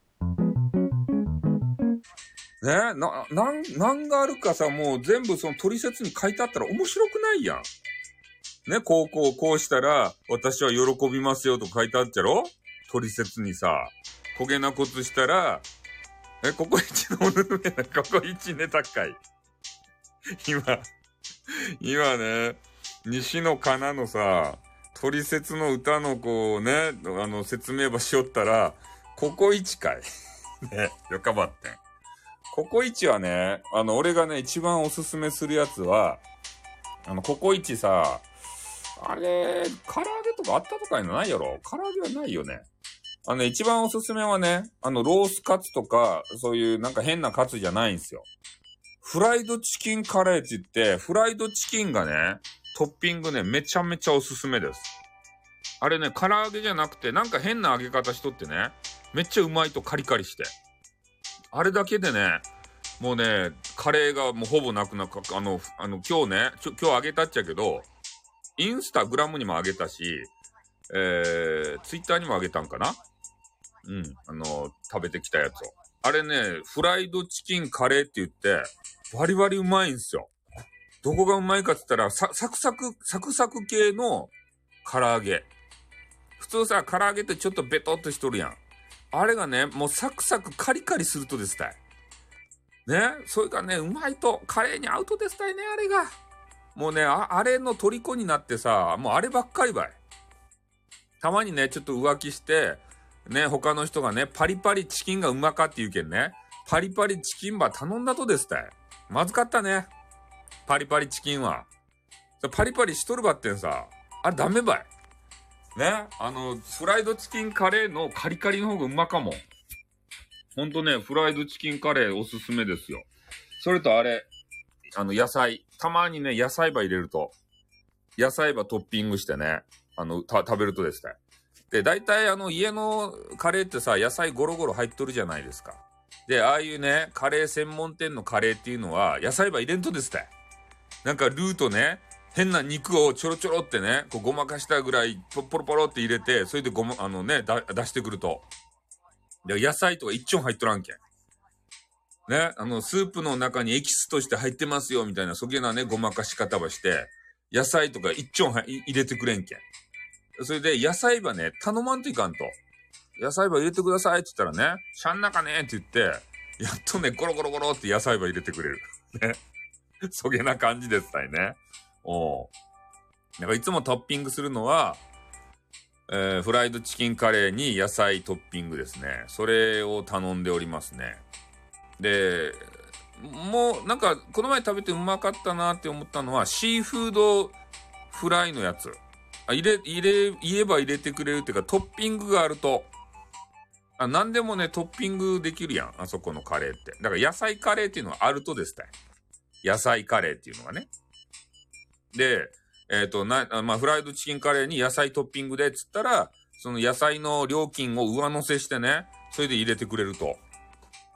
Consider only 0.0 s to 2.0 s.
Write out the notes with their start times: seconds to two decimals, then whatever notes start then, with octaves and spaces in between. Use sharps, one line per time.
0.21 F2
0.38 F3 G#3 B3
0.56 B2
0.74 F#3 C#4
0.91 B2
1.08 G#3 C#4
1.26 D#2
1.43 D#3 G#3 B3
1.62 B2
1.79 A#3 C#4